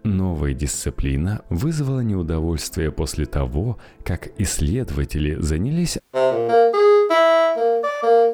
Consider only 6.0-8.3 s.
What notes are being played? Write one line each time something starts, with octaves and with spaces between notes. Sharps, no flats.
C3
A#2
A#3
G#4
E4
A#3
D5
A#3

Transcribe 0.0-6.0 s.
новая дисциплина вызвала неудовольствие после того, как исследователи занялись